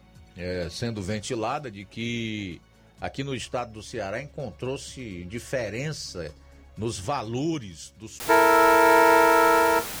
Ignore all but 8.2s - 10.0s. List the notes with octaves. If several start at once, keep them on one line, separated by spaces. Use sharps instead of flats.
E4 A4 A#4